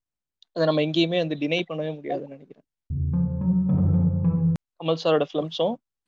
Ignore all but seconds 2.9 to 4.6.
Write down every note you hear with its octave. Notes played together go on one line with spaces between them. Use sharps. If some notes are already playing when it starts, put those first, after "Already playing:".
Already playing: E2 C#3
F3
F#3
F#2 D3 F3 F#3
E3
F3
E3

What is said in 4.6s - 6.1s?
கமல் சாரோட ஃபிலிம்ஸும்